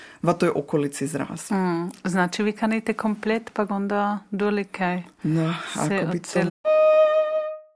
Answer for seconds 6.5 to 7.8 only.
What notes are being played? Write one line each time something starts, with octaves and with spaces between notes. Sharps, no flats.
D#5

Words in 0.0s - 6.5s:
v toj okolici zraz. Mm, znači vi kanite komplet, pa onda dole kaj. Da, Se ako bi to odseli.